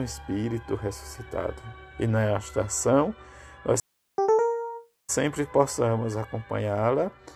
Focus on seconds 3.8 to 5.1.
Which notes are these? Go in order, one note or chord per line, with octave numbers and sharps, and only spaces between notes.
G4
A4
A#4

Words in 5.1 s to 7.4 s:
sempre possamos acompanhá-la